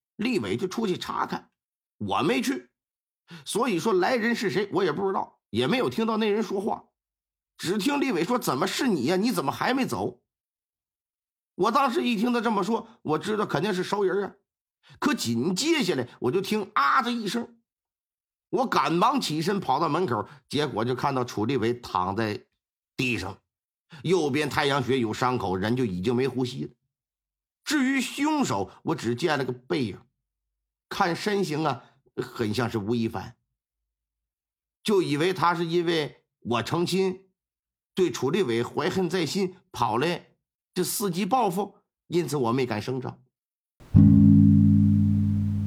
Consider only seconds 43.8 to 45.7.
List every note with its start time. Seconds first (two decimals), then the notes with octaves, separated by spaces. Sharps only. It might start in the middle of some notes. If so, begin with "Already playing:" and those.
43.94 G2 D#3 G#3 C#4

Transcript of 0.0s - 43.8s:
立伟就出去查看。我没去，所以说来人是谁我也不知道，也没有听到那人说话，只听立伟说：‘怎么是你呀？你怎么还没走？’”我当时一听他这么说，我知道肯定是熟人啊。可紧接下来，我就听啊的一声，我赶忙起身跑到门口，结果就看到楚立伟躺在地上，右边太阳穴有伤口，人就已经没呼吸了。至于凶手，我只见了个背影，看身形啊，很像是吴亦凡，就以为他是因为我成亲，对楚立伟怀恨在心，跑来。就伺机报复，因此我没敢声张。